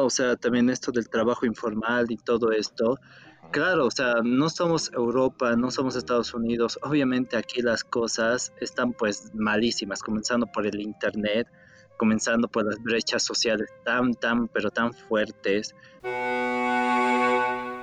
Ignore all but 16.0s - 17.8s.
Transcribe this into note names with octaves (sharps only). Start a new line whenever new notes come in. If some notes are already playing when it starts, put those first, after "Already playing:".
B2 F#4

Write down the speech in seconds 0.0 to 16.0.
O sea, también esto del trabajo informal y todo esto. Claro, o sea, no somos Europa, no somos Estados Unidos. Obviamente aquí las cosas están pues malísimas, comenzando por el Internet, comenzando por las brechas sociales tan, tan, pero tan fuertes.